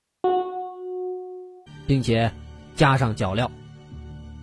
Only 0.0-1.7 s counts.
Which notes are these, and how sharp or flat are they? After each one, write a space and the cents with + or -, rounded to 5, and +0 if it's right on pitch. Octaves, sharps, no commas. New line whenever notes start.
F#4 -20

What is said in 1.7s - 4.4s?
并且加上脚镣。